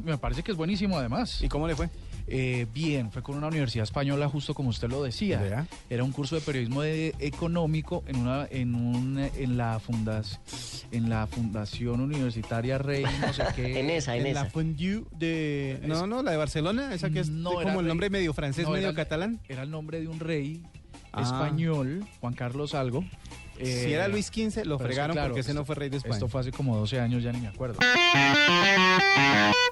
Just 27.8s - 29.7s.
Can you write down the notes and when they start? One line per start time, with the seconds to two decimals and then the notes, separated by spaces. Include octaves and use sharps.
27.81 B3
27.96 F4
28.15 C#3
28.34 D4
28.48 F3
28.62 G3
28.76 F#3
28.99 G4
29.16 C#3
29.32 G#2
29.52 B4